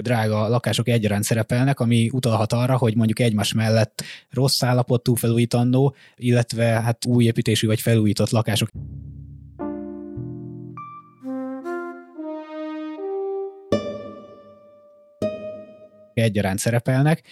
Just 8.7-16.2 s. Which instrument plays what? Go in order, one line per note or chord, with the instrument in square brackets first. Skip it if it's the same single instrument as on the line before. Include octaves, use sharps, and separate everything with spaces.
[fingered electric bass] D2 G#2 C#3
[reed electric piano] G#3 D4 F4
[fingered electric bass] B2 E3
[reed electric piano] D6
[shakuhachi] C4
F4
[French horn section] D#4
G4
[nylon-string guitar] D5
D#5